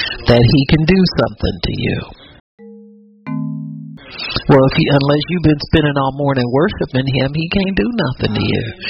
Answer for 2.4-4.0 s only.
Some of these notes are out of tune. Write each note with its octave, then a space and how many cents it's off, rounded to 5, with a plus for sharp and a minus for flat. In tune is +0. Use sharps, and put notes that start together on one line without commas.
G#3 +0 A#4 -25
D#3 +0 A3 -10 C4 -30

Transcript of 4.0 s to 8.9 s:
Well, if he, unless you've been spending all morning worshiping Him, He can't do nothing to you.